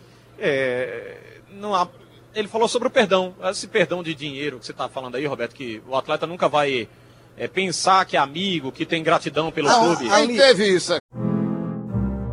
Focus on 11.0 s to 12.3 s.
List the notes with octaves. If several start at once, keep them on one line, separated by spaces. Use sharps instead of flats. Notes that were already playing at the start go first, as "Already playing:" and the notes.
B2 E3 G#3 A3 C4
C2 A#2 G3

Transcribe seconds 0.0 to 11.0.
É, não há- ele falou sobre o perdão, esse perdão de dinheiro que você está falando aí, Roberto, que o atleta nunca vai é, pensar que é amigo, que tem gratidão pelo Ah, clube. Quem teve isso?